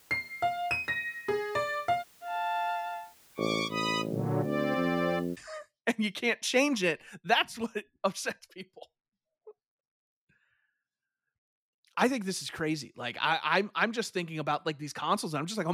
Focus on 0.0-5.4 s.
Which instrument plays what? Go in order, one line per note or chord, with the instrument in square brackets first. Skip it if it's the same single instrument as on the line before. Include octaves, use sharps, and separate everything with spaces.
[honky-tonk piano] C7
F5
D#7
A#6
G#4
D5
F5
[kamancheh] F5 A5
[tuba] A1 [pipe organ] C#6 D6
[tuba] A1 [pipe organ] B5 D#6
[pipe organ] A#2 D3 F#3
[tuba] D2 [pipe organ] C4 D5
[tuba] F2